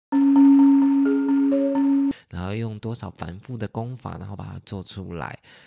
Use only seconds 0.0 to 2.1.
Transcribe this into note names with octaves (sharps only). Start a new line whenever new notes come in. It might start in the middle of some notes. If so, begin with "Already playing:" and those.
C#4
C#4
C#4
C#4
G#4
C#4
C#5
C#4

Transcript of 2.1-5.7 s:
然后用多少繁复的功法，然后把它做出来。